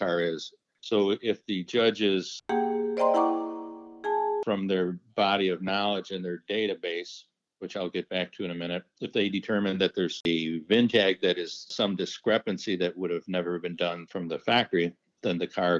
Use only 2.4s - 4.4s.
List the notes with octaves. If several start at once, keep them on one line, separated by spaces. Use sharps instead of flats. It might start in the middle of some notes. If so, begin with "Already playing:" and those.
A#3 G4 G#4 F#5 G5
C5 D5 D#5 G5 A#5 C6
E4 F#5 G5 A#5 C#6 D6
G#4 G#5 A5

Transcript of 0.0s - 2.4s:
car is. So if the judges,